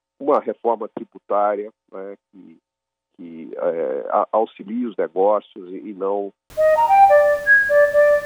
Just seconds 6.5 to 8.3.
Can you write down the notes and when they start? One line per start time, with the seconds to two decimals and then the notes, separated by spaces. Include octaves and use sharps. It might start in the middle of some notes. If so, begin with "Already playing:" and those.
6.57 D#5
6.76 A#5
6.88 G5
7.09 D5
7.46 G#6
7.69 D5
7.93 D5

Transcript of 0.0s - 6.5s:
uma reforma tributária né? que, que é, auxilie os negócios e, não